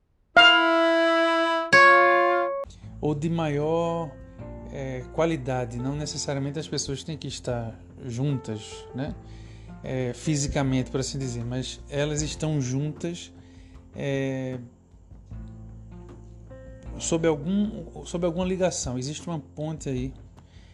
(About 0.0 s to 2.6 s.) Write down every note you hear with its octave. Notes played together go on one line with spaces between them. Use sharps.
E4 F5
F4 C#5